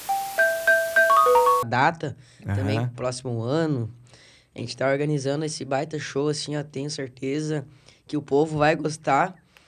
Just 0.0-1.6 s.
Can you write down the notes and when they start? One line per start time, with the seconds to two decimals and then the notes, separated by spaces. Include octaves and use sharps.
0.09 G5
0.38 E5 G6
0.67 E5 G6
0.96 E5 G6
1.10 C#6
1.17 D#6
1.26 B4
1.35 A#5
1.46 C#6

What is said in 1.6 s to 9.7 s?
data também Aham. pro próximo ano. A gente tá organizando esse baita show, assim, eu tenho certeza que o povo vai gostar.